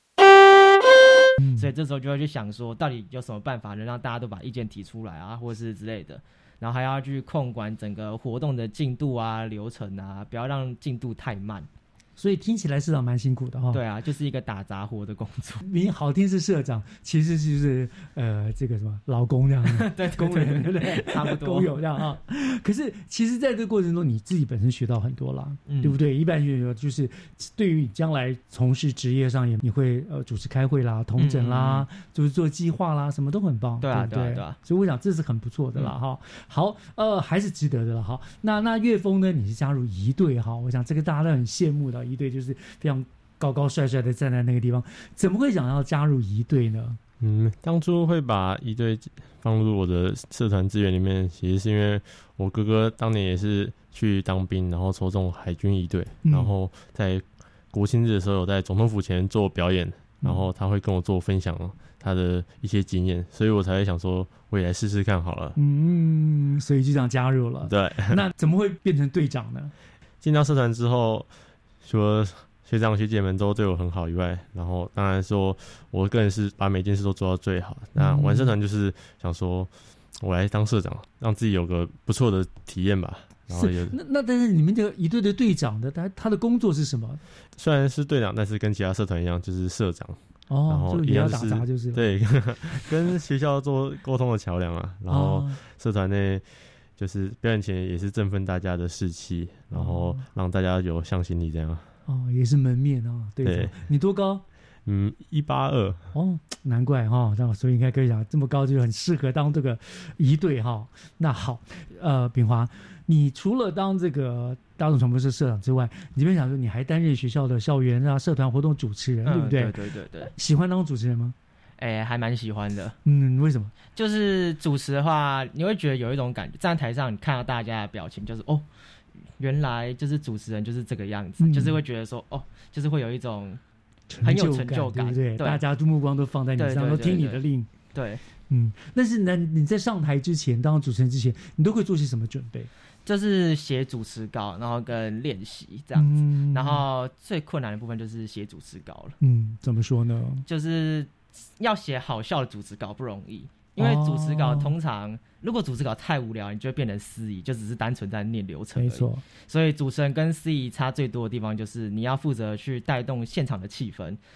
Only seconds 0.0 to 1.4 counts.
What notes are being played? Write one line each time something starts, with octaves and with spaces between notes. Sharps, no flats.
G4
C5